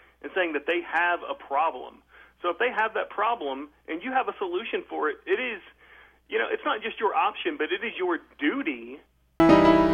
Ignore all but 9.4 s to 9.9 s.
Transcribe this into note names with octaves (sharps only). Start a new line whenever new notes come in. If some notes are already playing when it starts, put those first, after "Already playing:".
Already playing: E3 E4
G3 D#4
E4